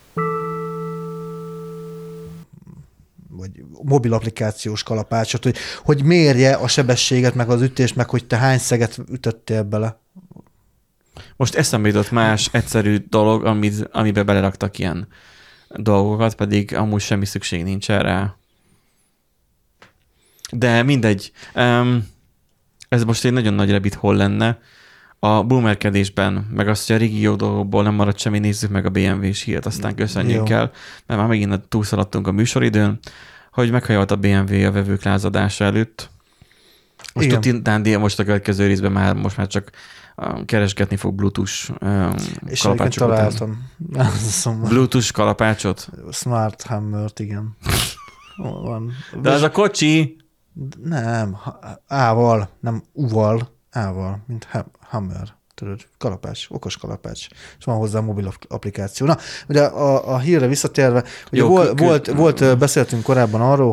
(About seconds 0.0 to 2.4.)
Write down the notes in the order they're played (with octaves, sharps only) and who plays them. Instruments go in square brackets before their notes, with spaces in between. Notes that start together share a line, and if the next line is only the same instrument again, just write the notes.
[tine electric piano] E3 A4 D6 E6 B6